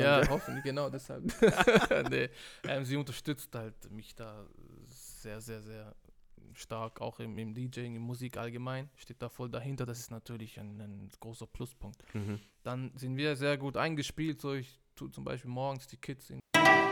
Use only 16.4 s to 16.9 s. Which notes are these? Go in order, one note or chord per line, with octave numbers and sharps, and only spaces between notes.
E4
G4